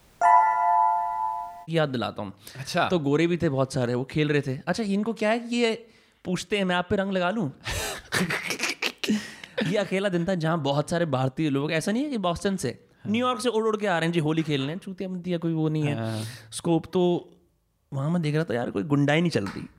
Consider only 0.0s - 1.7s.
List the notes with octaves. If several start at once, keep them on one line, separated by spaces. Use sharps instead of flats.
F5 A5 B5